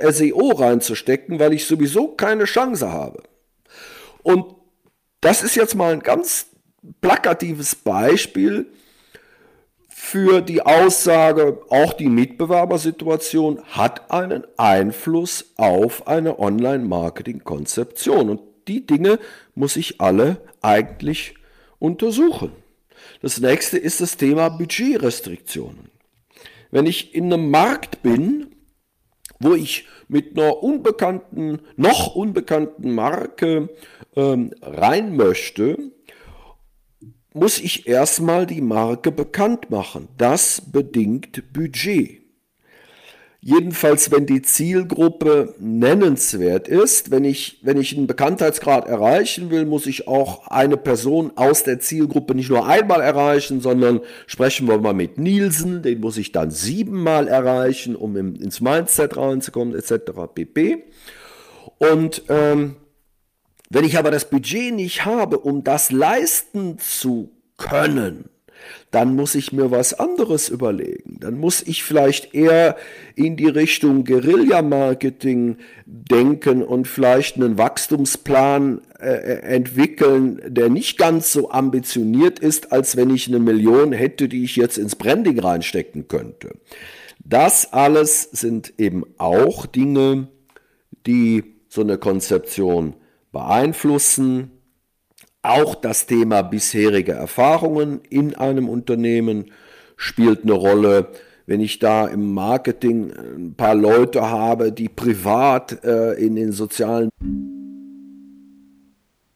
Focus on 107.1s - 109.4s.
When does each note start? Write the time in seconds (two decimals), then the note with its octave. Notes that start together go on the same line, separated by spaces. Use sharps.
107.21 G#3 C#4